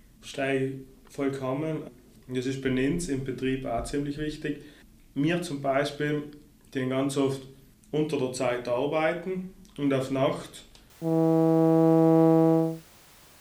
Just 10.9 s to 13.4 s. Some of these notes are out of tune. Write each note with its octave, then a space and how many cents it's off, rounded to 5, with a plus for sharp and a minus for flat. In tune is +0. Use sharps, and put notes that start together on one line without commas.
E3 -25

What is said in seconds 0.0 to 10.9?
Verstehe vollkommen. Das ist bei uns im Betrieb auch ziemlich wichtig. Mir zum Beispiel die ganz oft unter der Zeit arbeiten und auf Nacht